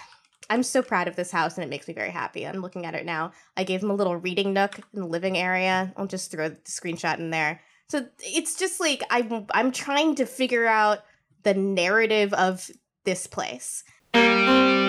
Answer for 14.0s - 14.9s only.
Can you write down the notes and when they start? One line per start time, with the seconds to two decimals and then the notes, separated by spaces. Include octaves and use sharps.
14.14 G3 A#3
14.47 C4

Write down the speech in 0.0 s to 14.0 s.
I'm so proud of this house and it makes me very happy. I'm looking at it now. I gave them a little reading nook in the living area. I'll just throw the screenshot in there. So it's just like I'm I'm trying to figure out the narrative of this place.